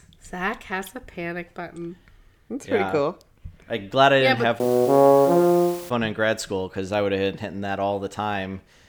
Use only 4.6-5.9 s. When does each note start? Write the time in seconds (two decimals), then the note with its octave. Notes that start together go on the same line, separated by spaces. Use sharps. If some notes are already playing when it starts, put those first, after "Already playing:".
Already playing: B2
4.87 C#3
5.27 F3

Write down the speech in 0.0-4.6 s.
Zach has a panic button. That's pretty Yeah. cool. I'm glad I didn't but- have